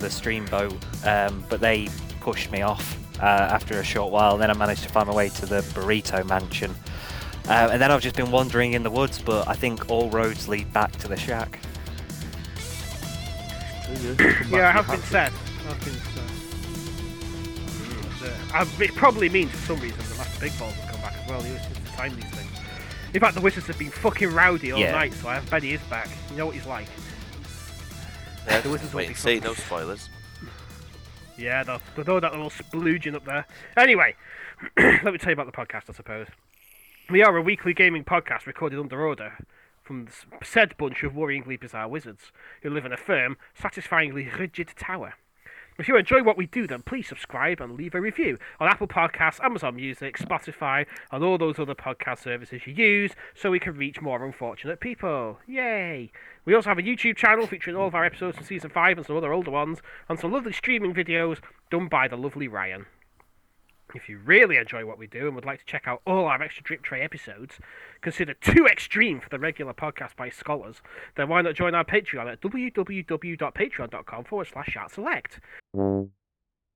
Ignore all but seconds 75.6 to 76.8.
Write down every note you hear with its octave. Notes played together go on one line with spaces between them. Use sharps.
G2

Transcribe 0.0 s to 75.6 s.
the stream boat, um, but they pushed me off uh, after a short while. And then I managed to find my way to the burrito mansion, uh, and then I've just been wandering in the woods. But I think all roads lead back to the shack. Yeah, I have been said. I've been said. Uh, I've- it probably means for some reason the Master Big Balls will come back as well. He was just to time these things. In fact, the Wizards have been fucking rowdy all Yeah. night, so I bet he is back. You know what he's like. Yeah, The Wizards will wait be and see, fucking- no spoilers. Yeah, they'll, they'll throw that little splooging up there. Anyway, let me tell you about the podcast, I suppose. We are a weekly gaming podcast recorded under order from the said bunch of worryingly bizarre wizards who live in a firm, satisfyingly rigid tower. If you enjoy what we do, then please subscribe and leave a review on Apple Podcasts, Amazon Music, Spotify, and all those other podcast services you use so we can reach more unfortunate people. Yay! We also have a YouTube channel featuring all of our episodes from Season 5 and some other older ones, and some lovely streaming videos done by the lovely Ryan. If you really enjoy what we do and would like to check out all our extra drip tray episodes, considered too extreme for the regular podcast by scholars, then why not join our Patreon at www.patreon.com forward slash select.